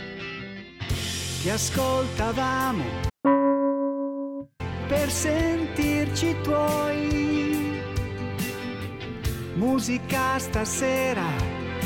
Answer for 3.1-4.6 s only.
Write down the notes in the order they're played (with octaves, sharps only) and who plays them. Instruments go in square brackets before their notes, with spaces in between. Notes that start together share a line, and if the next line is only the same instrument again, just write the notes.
[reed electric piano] C#4 C#5 B5